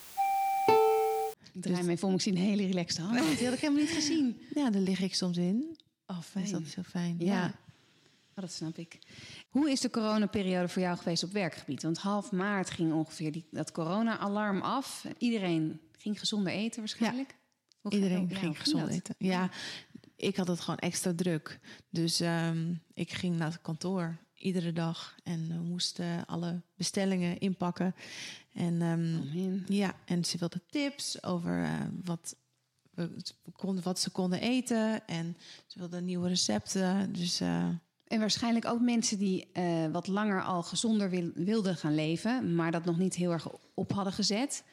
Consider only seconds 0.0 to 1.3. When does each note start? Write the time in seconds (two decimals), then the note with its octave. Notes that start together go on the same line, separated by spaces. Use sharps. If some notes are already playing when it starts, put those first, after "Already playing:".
0.17 G5
0.68 A4